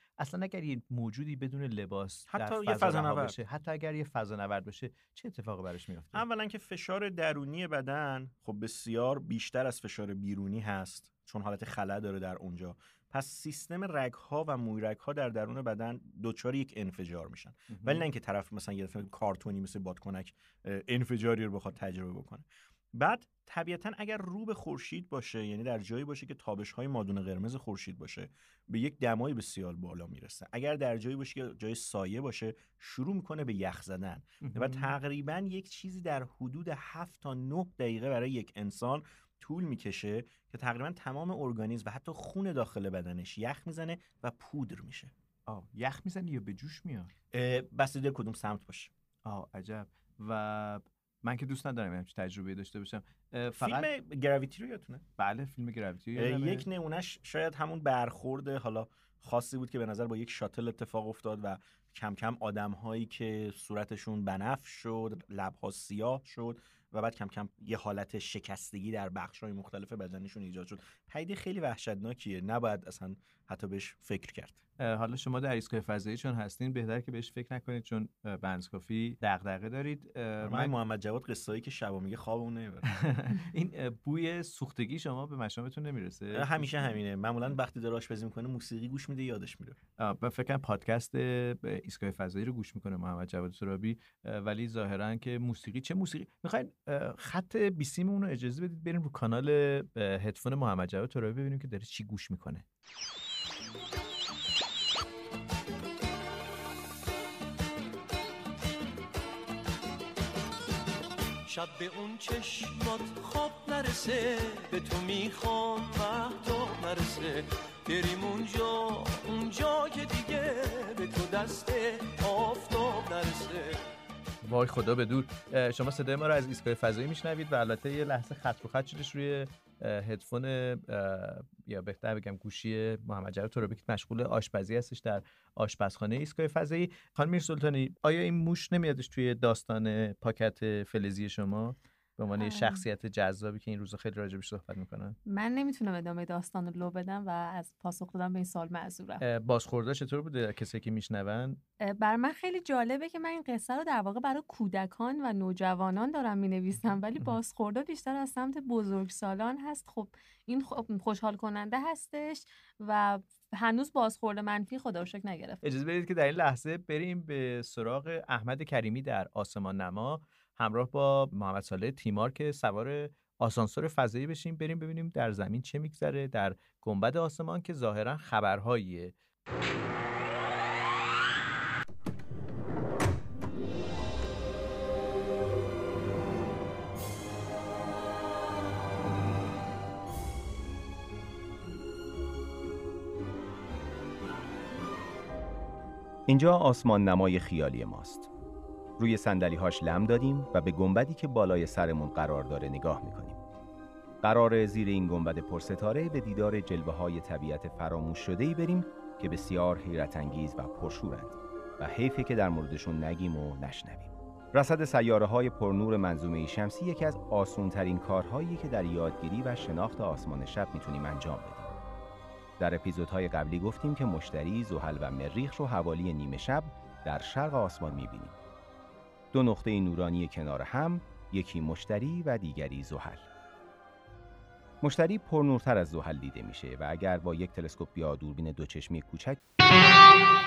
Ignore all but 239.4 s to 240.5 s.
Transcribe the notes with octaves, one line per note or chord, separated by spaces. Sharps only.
F#4
F#3
G4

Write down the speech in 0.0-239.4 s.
اصلا اگر یه موجودی بدون لباس حتی در یه فضانورد. بشه حتی اگر یه فضانورد باشه چه اتفاقی براش میفته اولا که فشار درونی بدن خب بسیار بیشتر از فشار بیرونی هست چون حالت خلا داره در اونجا. پس سیستم رگها و مویرگها در درون بدن دچار یک انفجار میشن. ولی نه اینکه طرف مثلا یه دفعه کارتونی مثل بادکنک انفجاری رو بخواد تجربه بکنه. بعد طبیعتا اگر رو به خورشید باشه یعنی در جایی باشه که تابش های مادون قرمز خورشید باشه به یک دمای بسیار بالا می‌رسه. اگر در جایی باشه که جای سایه باشه شروع می‌کنه به یخ زدن. و تقریبا یک چیزی در حدود 7 تا 9 دقیقه برای یک انسان طول می‌کشه که تقریبا تمام ارگانیسم و حتی خون داخل بدنش یخ می‌زنه و پودر میشه. آه یخ می‌زنی یا به جوش میاد؟ داره کدوم سمت باشه. آه عجب. و من که دوست ندارم همچین تجربه داشته باشم. فقط فیلم گراویتی رو یادتونه؟ بله فیلم گراویتی یادمه. یک نمونهش شاید همون برخورد حالا خاصی بود که به نظر با یک شاتل اتفاق افتاد و کم کم آدم هایی که صورتشون بنفش شد لبها سیاه شد و بعد کم کم یه حالت شکستگی در بخش های مختلف بدنشون ایجاد شد. پدیده خیلی وحشتناکیه نباید اصلا حتی بهش فکر کرد. حالا شما در ایستگاه فضایی چون هستین بهتر که بهش فکر نکنید چون بنز کافی دغدغه دارید. اه، من محمد جواد قصه‌ای که شبا میگه خوابمون نمی‌بره. این بوی سوختگی شما به مشامتون نمی‌رسه؟ همیشه همینه. معمولا وقتی داره آشپزی می‌کنه موسیقی گوش میده یادش میره. من فکر پادکست اه، ایستگاه فضایی رو گوش می‌کنه محمد جواد سرابی. ولی ظاهرا که موسیقی چه موسیقی؟ می‌خواین خط بیسیممون رو اجازه بدید بریم رو کانال هدفون محمد جواد سرابی ببینیم که داره چی گوش می‌کنه. شب به اون چشمات خواب نرسه به تو می‌خوام مهتاب نرسه. بریم اونجا اونجا که دیگه به تو دست آفتاب نرسه. وای خدا به دور. شما صدای ما رو از ایستگاه فضایی میشنوید و البته یه لحظه خط رو خط شدش روی هدفون یا بهتر بگم گوشی محمد جواد ترابی که مشغول آشپزی هستش در آشپزخانه ایستگاه فضایی. خانم میر سلطانی آیا این موش نمیادش توی داستان پاکت فلزی شما؟ به عنوان یه اه. شخصیت جذابی که این روزا خیلی راجبش صحبت می‌کنن. من نمی‌تونم ادامه داستان رو لو بدم و از پاسخ دادن به این سال معذورم. بازخورده چطور بوده؟ کسی که میشنون؟ بر من خیلی جالبه که من این قصه رو در واقع برای کودکان و نوجوانان دارم می نویسم ولی بازخورده بیشتر از سمت بزرگسالان هست. خب این خوشحال کننده هستش و هنوز بازخورده منفی خدا رو شکر نگرفت اجازه بدید که در این لحظه بریم به سراغ احمد کریمی در آسمان نما. همراه با محمد صالح تیمار که سوار آسانسور فضایی بشیم بریم ببینیم در زمین چه میگذره در گنبد آسمان که ظاهرا خبرهاییه اینجا آسمان نمای خیالی ماست. روی سندلی هاش لم دادیم و به گنبدی که بالای سرمون قرار داره نگاه می‌کنیم. قرار زیر این گنبد پرستاره به دیدار جلوه های طبیعت فراموش شده ای بریم که بسیار حیرت انگیز و پرشورند و حیفه که در موردشون نگیم و نشنویم. رصد سیاره های پرنور منظومه شمسی یکی از آسون ترین کارهایی که در یادگیری و شناخت آسمان شب می‌تونیم انجام بدیم. در اپیزودهای قبلی گفتیم که مشتری، زحل و مریخ رو حوالی نیمه شب در شرق آسمان می‌بینیم. دو نقطه نورانی کنار هم، یکی مشتری و دیگری زحل. مشتری پرنورتر از زحل دیده میشه و اگر با یک تلسکوپ یا دوربین دوچشمی کوچک